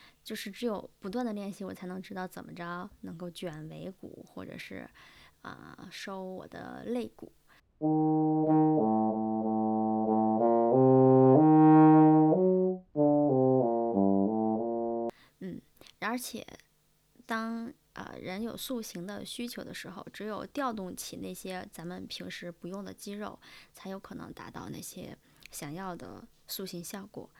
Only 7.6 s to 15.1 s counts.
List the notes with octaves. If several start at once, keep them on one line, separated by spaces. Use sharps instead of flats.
D#3
D#3
A2
A2
A2
A2
A#2
C3
D#3
F#3
D3
C3
A#2
G2
A2
A#2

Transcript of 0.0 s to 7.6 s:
就是只有不断的练习，我才能知道怎么着能够卷尾骨，或者是啊收我的肋骨。